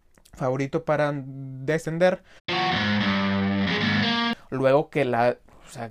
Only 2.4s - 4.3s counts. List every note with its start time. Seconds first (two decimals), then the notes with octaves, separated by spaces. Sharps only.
2.49 F3 F#4
2.72 E2 G#2
3.01 G2
3.67 F2 G#3
3.81 D#2 G#2
4.02 A#3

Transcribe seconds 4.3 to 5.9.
luego que la, o sea,